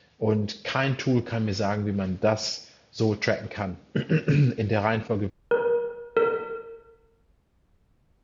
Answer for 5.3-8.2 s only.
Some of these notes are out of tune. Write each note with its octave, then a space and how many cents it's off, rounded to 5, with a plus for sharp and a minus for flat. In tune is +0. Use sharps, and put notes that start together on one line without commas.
A#4 +35
A#4 -40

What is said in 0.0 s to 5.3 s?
und kein Tool kann mir sagen, wie man das so tracken kann in der Reihenfolge,